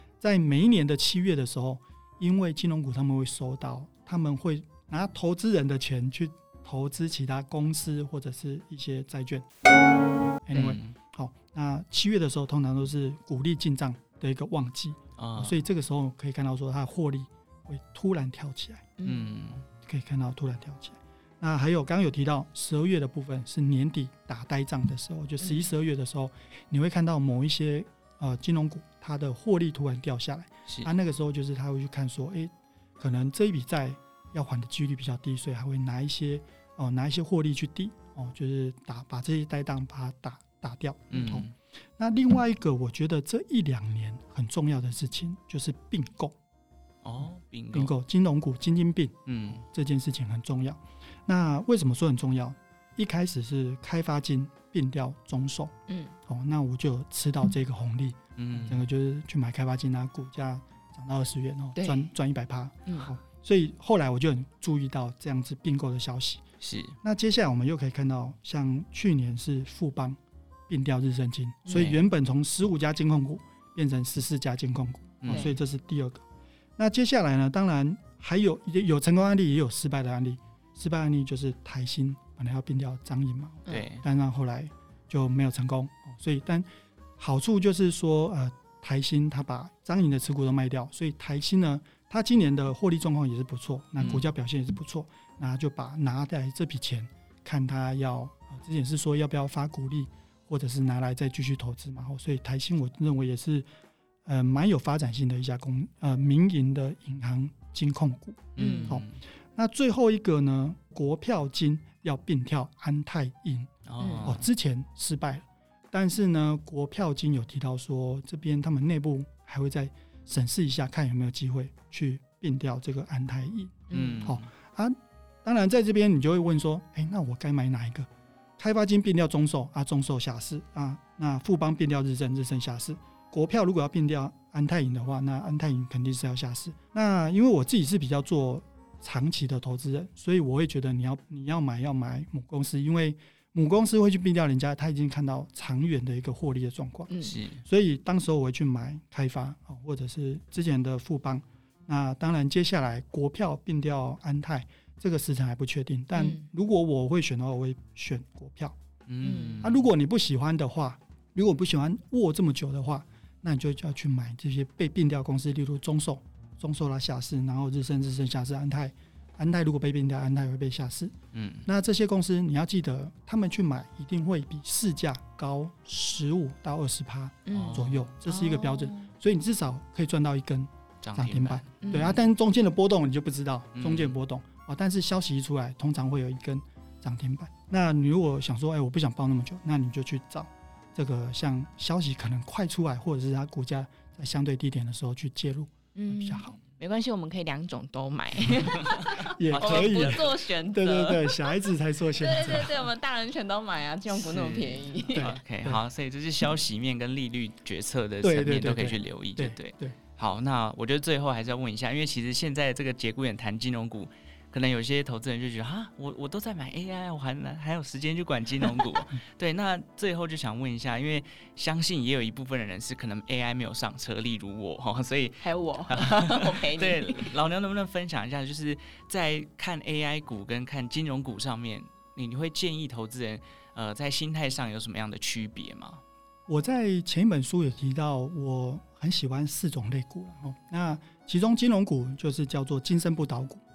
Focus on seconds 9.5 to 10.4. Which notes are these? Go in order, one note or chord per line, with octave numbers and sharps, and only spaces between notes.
D3 A#3 C#4 F#5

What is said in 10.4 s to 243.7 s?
Anyway，嗯，好，那七月的时候通常都是股利进账的一个旺季啊，所以这个时候可以看到说它的获利 会突然跳起来。嗯，可以看到突然跳起来。那还有刚刚有提到十二月的部分是年底打呆账的时候，就十一、十二月的时候，你会看到某一些呃金融股它的获利突然掉下来。是，啊，那个时候就是他会去看说，哎、欸，可能这一笔债。要还的几率比较低，所以还会拿一些哦，拿一些获利去抵哦，就是打把这些呆档把它打打掉。嗯、哦，那另外一个，我觉得这一两年很重要的事情就是并购。哦，并并购金融股金金并，嗯，这件事情很重要。那为什么说很重要？一开始是开发金并掉中寿，嗯，哦，那我就吃到这个红利，嗯，整个就是去买开发金啊，股价涨到二十元哦，赚赚一百趴，嗯，好。所以后来我就很注意到这样子并购的消息。是，那接下来我们又可以看到，像去年是富邦并掉日升金，所以原本从十五家金控股变成十四家金控股，哦，所以这是第二个。那接下来呢？当然还有有成功案例，也有失败的案例。失败案例就是台新本来要并掉张银嘛，对，但是后来就没有成功。所以，但好处就是说，呃，台新他把张银的持股都卖掉，所以台新呢。他今年的获利状况也是不错，那股价表现也是不错，那就把拿来这笔钱，看他要啊，之前是说要不要发股利，或者是拿来再继续投资嘛。所以台新我认为也是呃蛮有发展性的一家公呃民营的银行金控股。嗯，好，那最后一个呢，国票金要并跳安泰银哦，之前失败了，但是呢，国票金有提到说这边他们内部还会再。审视一下，看有没有机会去并掉这个安泰银。嗯，好啊。当然，在这边你就会问说，哎、欸，那我该买哪一个？开发金并掉中寿啊，中寿下市啊。那富邦并掉日盛，日盛下市。国票如果要并掉安泰银的话，那安泰银肯定是要下市。那因为我自己是比较做长期的投资人，所以我会觉得你要你要买要买母公司，因为。母公司会去并掉人家，他已经看到长远的一个获利的状况，嗯，是，所以当时候我会去买开发啊，或者是之前的富邦。那当然，接下来国票并掉安泰，这个时程还不确定。但如果我会选的话，我会选国票。嗯，啊，如果你不喜欢的话，如果不喜欢握这么久的话，那你就就要去买这些被并掉公司，例如中寿，中寿啦下市，然后日升日升下市，安泰。安泰如果被并掉，安泰会被下市。嗯，那这些公司你要记得，他们去买一定会比市价高十五到二十趴左右，嗯，这是一个标准，哦。所以你至少可以赚到一根涨停板。对啊，但是中间的波动你就不知道，中间波动啊，嗯。但是消息一出来，通常会有一根涨停板。那你如果想说，哎，我不想抱那么久，那你就去找这个像消息可能快出来，或者是它股价在相对低点的时候去介入，嗯，比较好。没关系，我们可以两种都买，也可以不做选择。对对对，小孩子才做选择。对对对，我们大人全都买啊，金融股那么便宜。对，OK，好，所以这是消息面跟利率决策的层面都可以去留意，对对对。好，那我觉得最后还是要问一下，因为其实现在这个节骨眼谈金融股，可能有些投资人就觉得啊，我我都在买 AI，我还还有时间去管金融股？对，那最后就想问一下，因为 相信也有一部分的人是可能 AI 没有上车，例如我哈，所以还有我，我陪你。对，老牛能不能分享一下，就是 在看 AI 股跟看金融股上面，你你会建议投资人呃在心态上有什么样的区别吗？我在前一本书有提到，我很喜欢四种类股，然后那其中金融股就是叫做金身不倒股，